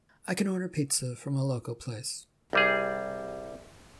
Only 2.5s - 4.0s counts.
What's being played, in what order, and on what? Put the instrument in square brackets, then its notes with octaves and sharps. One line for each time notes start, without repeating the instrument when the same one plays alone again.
[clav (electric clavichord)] C2 G3 G#4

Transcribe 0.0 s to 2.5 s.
I can order pizza from a local place.